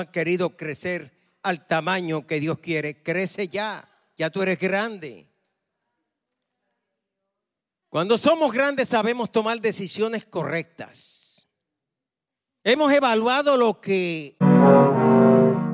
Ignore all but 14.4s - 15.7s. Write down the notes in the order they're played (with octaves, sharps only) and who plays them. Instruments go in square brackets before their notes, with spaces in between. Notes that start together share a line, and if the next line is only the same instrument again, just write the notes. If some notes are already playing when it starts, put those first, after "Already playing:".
Already playing: [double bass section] D3 F#3 B3
[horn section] C#3
[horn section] C3 [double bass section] D#3 F#3 A#3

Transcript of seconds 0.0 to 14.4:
ha querido crecer al tamaño que Dios quiere. Crece ya ya tú eres grande. Cuando somos grandes sabemos tomar decisiones correctas. Hemos evaluado lo que